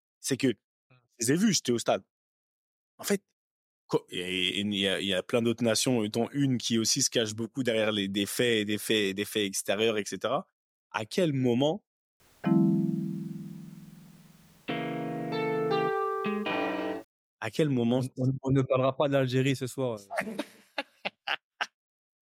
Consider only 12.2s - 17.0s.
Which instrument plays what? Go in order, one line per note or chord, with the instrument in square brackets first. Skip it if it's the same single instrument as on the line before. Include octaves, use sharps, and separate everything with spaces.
[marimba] D#3 F3 G3 A3 C4 E4
[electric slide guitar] C#3 E3 A#3
[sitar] A4
G4
[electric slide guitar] G#3
[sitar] F#2 A2 [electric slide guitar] D#4 G4 B4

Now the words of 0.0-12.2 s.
C'est que, je les ai vus, j'étais au stade. En fait, il y a, il y a plein d'autres nations, dont une qui aussi se cache beaucoup derrière les, des faits, des faits, des faits extérieurs, etc. À quel moment,